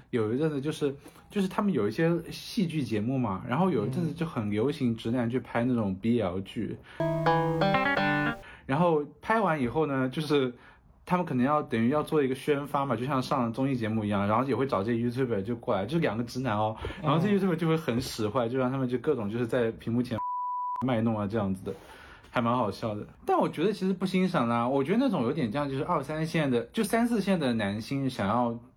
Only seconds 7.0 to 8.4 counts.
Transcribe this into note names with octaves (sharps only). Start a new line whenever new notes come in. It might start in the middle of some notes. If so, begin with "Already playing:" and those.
Already playing: D#3 D#4 E4
E3
G3
C4
C#4
D3 G3 D4
A#3